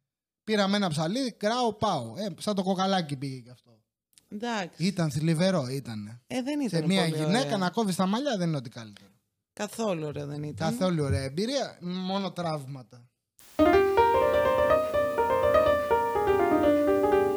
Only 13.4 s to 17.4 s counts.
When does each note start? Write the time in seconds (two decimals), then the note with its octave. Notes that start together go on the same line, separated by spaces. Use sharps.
13.59 D#4
13.65 F4
13.73 G4
13.97 A#4
14.14 C5
14.21 D5
14.33 D5
14.45 C5
14.58 D5
14.70 D#5
14.94 D5
15.18 A#4
15.30 C5
15.43 D5
15.54 D#5
15.66 D5
15.91 A#4
16.15 G#4
16.27 G4
16.39 F4
16.51 D#4
16.63 D4
16.87 G4
17.03 G#4
17.12 G4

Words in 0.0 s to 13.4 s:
Πήραμε ένα ψαλίδι, κράω, πάω. Ε, σαν το κοκαλάκι πήγε και αυτό. Εντάξει. Ήταν θλιβερό, ήταν. Ε, δεν ήταν Σε μια πολύ γυναίκα ωραία. να κόβεις τα μαλλιά δεν είναι ότι καλύτερο. Καθόλου ωραία δεν ήταν. Καθόλου ωραία εμπειρία, μόνο τραύματα.